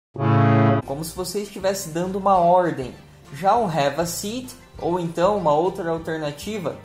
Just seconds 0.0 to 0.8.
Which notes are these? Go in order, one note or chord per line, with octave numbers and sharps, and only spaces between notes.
A2 C#3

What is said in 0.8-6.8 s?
como se você estivesse dando uma ordem. Já o have a seat, ou então uma outra alternativa,